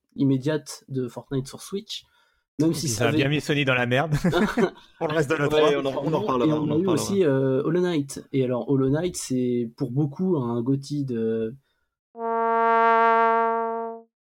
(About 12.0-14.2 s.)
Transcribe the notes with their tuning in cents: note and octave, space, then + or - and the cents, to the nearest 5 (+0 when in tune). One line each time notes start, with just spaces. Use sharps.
A#3 -35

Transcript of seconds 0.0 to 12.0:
immédiate de Fortnite sur Switch. Même si ça a avait- bien mis Sony dans la merde pour le reste de Ouais, l'E3. on en, on en reparlera. et on a eu aussi euh, Hollow Knight. Et alors Hollow Knight, c'est pour beaucoup un GOTY de euh,